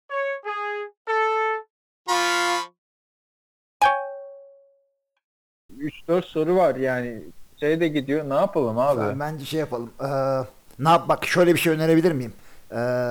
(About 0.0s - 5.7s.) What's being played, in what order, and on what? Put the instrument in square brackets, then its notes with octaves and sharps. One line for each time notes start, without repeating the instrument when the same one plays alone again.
[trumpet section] C#5
G#4
A4
[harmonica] F3 B5 C#6 [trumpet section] F4
[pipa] C#5 G5 G#5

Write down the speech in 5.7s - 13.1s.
3-4 soru var yani. Şey de gidiyor. Ne yapalım abi? Ben- Bence şey yapalım. Ee, ne yap bak şöyle bir şey önerebilir miyim? Ee,